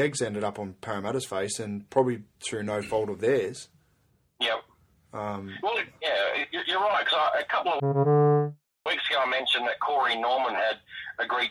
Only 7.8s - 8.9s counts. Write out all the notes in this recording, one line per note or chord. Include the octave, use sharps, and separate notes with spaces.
C#3
C#3
D3